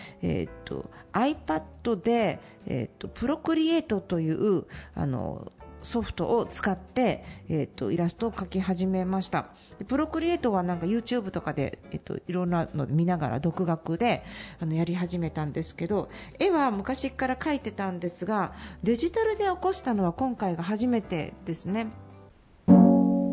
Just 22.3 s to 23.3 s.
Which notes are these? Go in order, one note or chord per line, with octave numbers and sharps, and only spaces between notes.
F#3 A#3 C#4